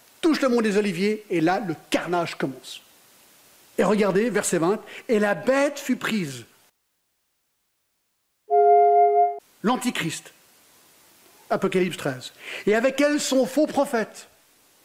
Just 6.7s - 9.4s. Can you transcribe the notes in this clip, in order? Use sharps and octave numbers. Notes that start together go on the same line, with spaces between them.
G#4 F5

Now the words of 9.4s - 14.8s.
l'Antichrist, Apocalypse 13. Et avec elle son faux prophète,